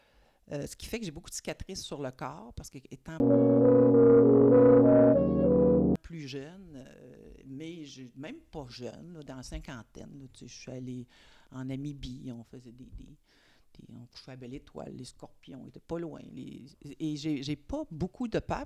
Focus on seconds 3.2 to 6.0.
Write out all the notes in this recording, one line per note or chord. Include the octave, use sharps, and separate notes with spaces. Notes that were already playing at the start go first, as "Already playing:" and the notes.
Already playing: B2 A#3 C#4
C#5
B4
A#4
G#4
B4
D#5
D#2 C#3 F#3 C#5
B4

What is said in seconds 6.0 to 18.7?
plus jeune, euh, mais je- même pas jeune, là, dans la cinquantaine, là, tu sais, je suis allée en Namibie, on faisait des, des- des- on couchait à Belle les scorpions étaient pas loin. les- et j'ai pas beaucoup de peur.